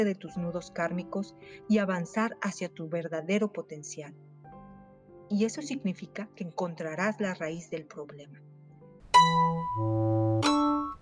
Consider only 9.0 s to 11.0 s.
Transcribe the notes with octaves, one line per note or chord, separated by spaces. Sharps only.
E3 B5
A2
D4 C#6 D6 E6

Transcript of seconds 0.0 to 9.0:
de tus nudos kármicos y avanzar hacia tu verdadero potencial. Y eso significa que encontrarás la raíz del problema.